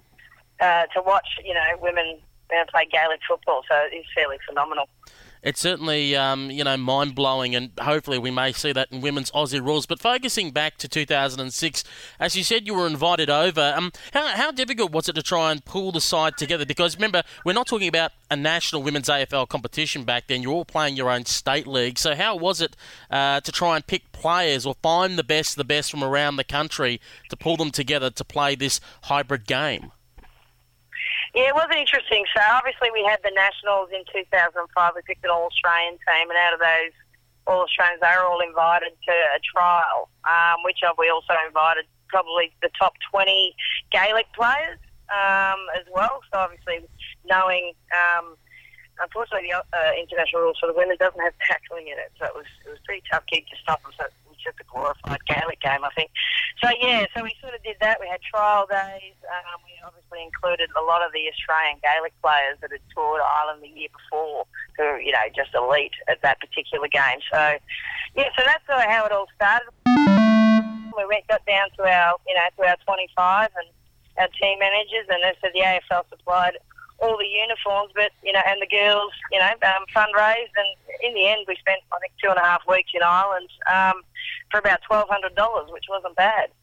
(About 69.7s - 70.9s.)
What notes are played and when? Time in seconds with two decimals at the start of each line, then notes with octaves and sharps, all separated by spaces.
69.86 B3
69.96 D4
70.07 G3
70.17 A3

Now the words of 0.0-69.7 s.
uh, to watch. You know, women uh, play Gaelic football. So it's fairly phenomenal it's certainly um, you know mind blowing, and hopefully we may see that in women's Aussie rules. But focusing back to 2006, as you said, you were invited over. Um, how, how difficult was it to try and pull the side together? Because remember, we're not talking about a national women's AFL competition back then. You're all playing your own state league. So how was it uh, to try and pick players or find the best, the best from around the country to pull them together to play this hybrid game? Yeah, it was interesting. So obviously we had the Nationals in 2005. We picked an All-Australian team, and out of those All-Australians, they were all invited to a trial, um, which we also invited probably the top 20 Gaelic players um, as well. So obviously knowing, um, unfortunately, the uh, international rules for the women doesn't have tackling in it, so it was it was pretty tough gig to stop them. So just a glorified Gaelic game, I think. So yeah, so we sort of did that. We had trial days. Um, we obviously included a lot of the Australian Gaelic players that had toured Ireland the year before, who were, you know just elite at that particular game. So yeah, so that's sort of how it all started.